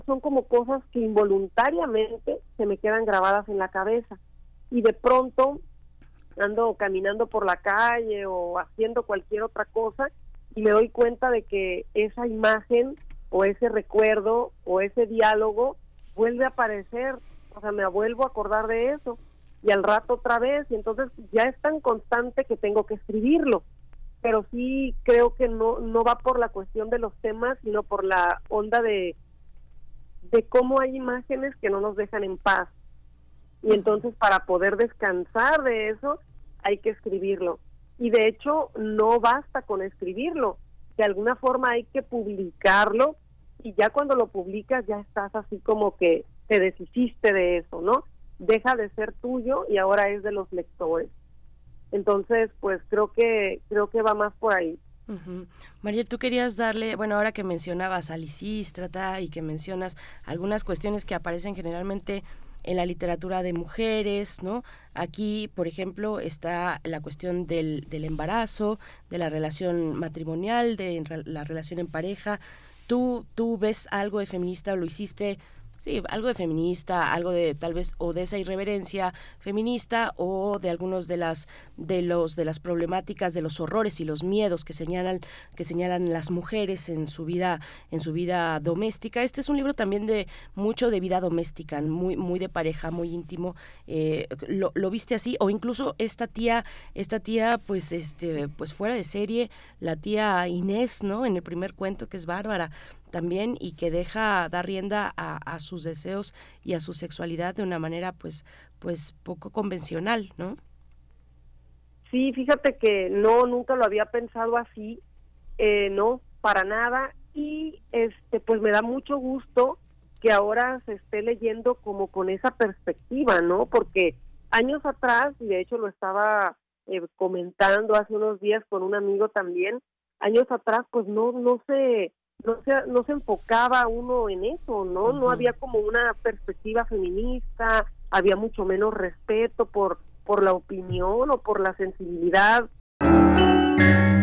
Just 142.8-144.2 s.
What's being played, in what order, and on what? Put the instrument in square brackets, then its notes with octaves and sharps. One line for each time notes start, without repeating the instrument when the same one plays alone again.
[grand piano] D#1 D#2 E4 [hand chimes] D4
[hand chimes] D4 [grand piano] F#4 E7 F#7
[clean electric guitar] G2 C#5 [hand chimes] D#4 A#6 C7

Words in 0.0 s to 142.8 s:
son como cosas que involuntariamente se me quedan grabadas en la cabeza. Y de pronto ando caminando por la calle o haciendo cualquier otra cosa y me doy cuenta de que esa imagen o ese recuerdo o ese diálogo vuelve a aparecer o sea, me vuelvo a acordar de eso y al rato otra vez y entonces ya es tan constante que tengo que escribirlo. pero sí creo que no, no va por la cuestión de los temas, sino por la onda de, de cómo hay imágenes que no nos dejan en paz. Y entonces para poder descansar de eso hay que escribirlo. Y de hecho no basta con escribirlo, de alguna forma hay que publicarlo y ya cuando lo publicas ya estás así como que te deshiciste de eso, ¿no? Deja de ser tuyo y ahora es de los lectores. Entonces, pues creo que creo que va más por ahí. María, tú querías darle, bueno, ahora que mencionabas a Lisístrata y que mencionas algunas cuestiones que aparecen generalmente en la literatura de mujeres, ¿no? Aquí, por ejemplo, está la cuestión del, del embarazo, de la relación matrimonial, de la relación en pareja. ¿Tú, tú ves algo de feminista, lo hiciste Sí, algo de feminista, algo de tal vez o de esa irreverencia feminista o de algunos de las de los de las problemáticas, de los horrores y los miedos que señalan que señalan las mujeres en su vida en su vida doméstica. Este es un libro también de mucho de vida doméstica, muy muy de pareja, muy íntimo. Eh, lo, lo, viste así o incluso esta tía esta tía pues este pues fuera de serie, la tía Inés, ¿no? En el primer cuento que es bárbara también y que deja dar rienda a, sus deseos y a su sexualidad de una manera pues pues poco convencional, ¿no? Sí, fíjate que no, nunca lo había pensado así, eh, no, para nada, y este, pues me da mucho gusto que ahora se esté leyendo como con esa perspectiva, ¿no? Porque años atrás, y de hecho lo estaba eh, comentando hace unos días con un amigo también, años atrás pues no, no se, no se, no se enfocaba uno en eso, ¿no? No había como una perspectiva feminista, había mucho menos respeto por, por la opinión o por la sensibilidad